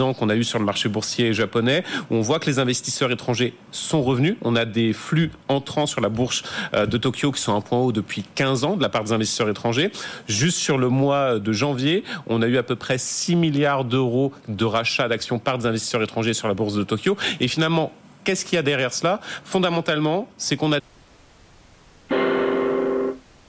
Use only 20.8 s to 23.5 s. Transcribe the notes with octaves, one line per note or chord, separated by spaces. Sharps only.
C4 F4 G4 G#4 A#4 B4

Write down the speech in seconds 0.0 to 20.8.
ans qu'on a eu sur le marché boursier japonais, on voit que les investisseurs étrangers sont revenus. On a des flux entrants sur la bourse euh, de Tokyo qui sont à un point haut depuis 15 ans de la part des investisseurs étrangers. Juste sur le mois de janvier, on a eu à peu près 6 milliards d'euros de rachat d'actions par des investisseurs étrangers sur la bourse de Tokyo. Et finalement, Qu'est-ce qu'il y a derrière cela? Fondamentalement, c'est qu'on a